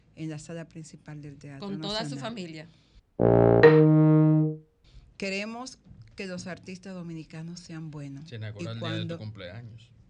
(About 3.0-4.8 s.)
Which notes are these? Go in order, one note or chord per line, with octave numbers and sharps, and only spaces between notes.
A#1
D#3 A#4